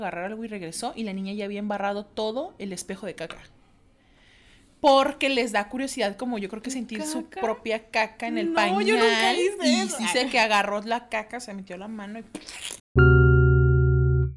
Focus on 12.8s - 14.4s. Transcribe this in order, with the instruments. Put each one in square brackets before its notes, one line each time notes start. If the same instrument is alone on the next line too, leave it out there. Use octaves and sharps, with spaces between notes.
[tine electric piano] D2 C3 F#4 F6